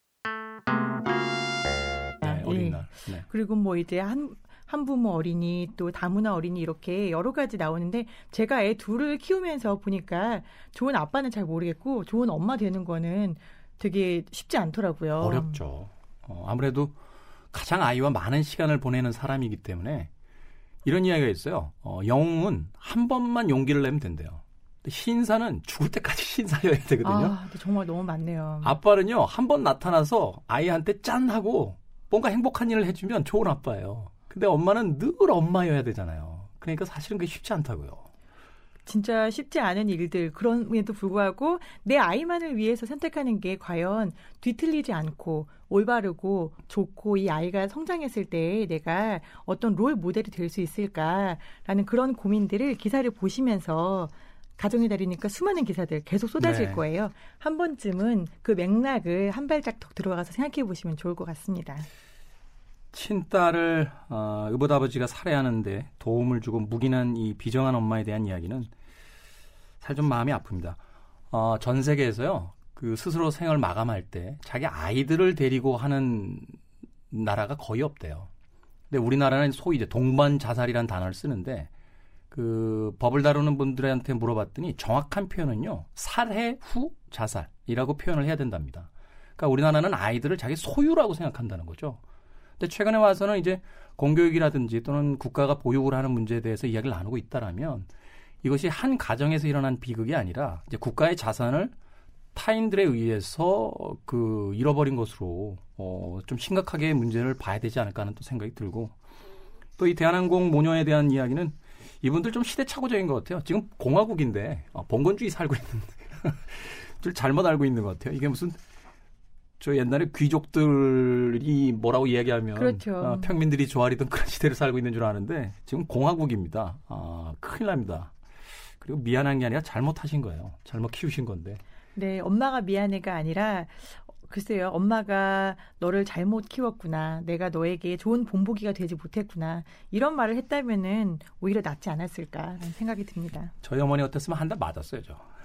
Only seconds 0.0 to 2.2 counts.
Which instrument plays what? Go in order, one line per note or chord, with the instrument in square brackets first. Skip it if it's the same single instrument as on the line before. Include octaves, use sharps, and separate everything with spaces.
[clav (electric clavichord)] A3
[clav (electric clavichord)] C3 G#3 [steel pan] A3 B3
[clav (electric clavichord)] C#3 A#3 [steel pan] F4 F#4 [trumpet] F5
[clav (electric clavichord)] C#2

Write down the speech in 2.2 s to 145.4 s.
아, 네, 어린이날. 예. 네. 그리고 뭐 이제 한 한부모 어린이 또 다문화 어린이 이렇게 여러 가지 나오는데 제가 애 둘을 키우면서 보니까 좋은 아빠는 잘 모르겠고 좋은 엄마 되는 거는 되게 쉽지 않더라고요. 어렵죠. 어, 아무래도 가장 아이와 많은 시간을 보내는 사람이기 때문에 이런 이야기가 있어요. 어, 영웅은 한 번만 용기를 내면 된대요. 신사는 죽을 때까지 신사여야 되거든요. 아, 정말 너무 많네요. 아빠는요, 한 번 나타나서 아이한테 짠 하고 뭔가 행복한 일을 해주면 좋은 아빠예요. 근데 엄마는 늘 엄마여야 되잖아요. 그러니까 사실은 그게 쉽지 않다고요. 진짜 쉽지 않은 일들 그럼에도 불구하고 내 아이만을 위해서 선택하는 게 과연 뒤틀리지 않고 올바르고 좋고 이 아이가 성장했을 때 내가 어떤 롤 모델이 될 수 있을까라는 그런 고민들을 기사를 보시면서 가정의 달이니까 수많은 기사들 계속 쏟아질 네. 거예요. 한 번쯤은 그 맥락을 한 발짝 더 들어가서 생각해 보시면 좋을 것 같습니다. 친딸을 어, 의붓 아버지가 살해하는데 도움을 주고 묵인한 이 비정한 엄마에 대한 이야기는 사실 좀 마음이 아픕니다. 어, 전 세계에서요, 그 스스로 생을 마감할 때 자기 아이들을 데리고 하는 나라가 거의 없대요. 근데 우리나라는 소위 이제 동반 자살이라는 단어를 쓰는데 그 법을 다루는 분들한테 물어봤더니 정확한 표현은요, 살해 후 자살이라고 표현을 해야 된답니다. 그러니까 우리나라는 아이들을 자기 소유라고 생각한다는 거죠. 근데 최근에 와서는 이제 공교육이라든지 또는 국가가 보육을 하는 문제에 대해서 이야기를 나누고 있다라면 이것이 한 가정에서 일어난 비극이 아니라 이제 국가의 자산을 타인들에 의해서 그 잃어버린 것으로 어, 좀 심각하게 문제를 봐야 되지 않을까 하는 또 생각이 들고 또 이 대한항공 모녀에 대한 이야기는 이분들 좀 시대착오적인 것 같아요. 지금 공화국인데 어, 봉건주의 살고 있는데 좀 잘못 알고 있는 것 같아요. 이게 무슨 저 옛날에 귀족들이 뭐라고 이야기하면 그렇죠. 어, 평민들이 조아리던 그런 시대를 살고 있는 줄 아는데 지금 공화국입니다. 아, 큰일 납니다. 그리고 미안한 게 아니라 잘못하신 거예요. 잘못 키우신 건데. 네, 엄마가 미안해가 아니라 글쎄요, 엄마가 너를 잘못 키웠구나. 내가 너에게 좋은 본보기가 되지 못했구나. 이런 말을 했다면은 오히려 낫지 않았을까라는 생각이 듭니다. 저희 어머니 같았으면 한대 맞았어요, 저.